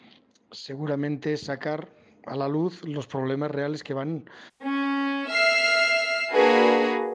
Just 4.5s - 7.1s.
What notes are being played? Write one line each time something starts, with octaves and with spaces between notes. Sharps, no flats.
C#4
E5 E6 F6 C7
A#3 D4 F#4 G#4 B4